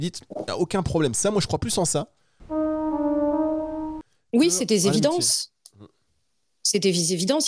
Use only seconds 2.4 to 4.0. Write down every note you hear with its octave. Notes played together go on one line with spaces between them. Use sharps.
D#4
D4
D#4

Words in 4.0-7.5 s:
Oui, c'est des évidences. C'est des évidences.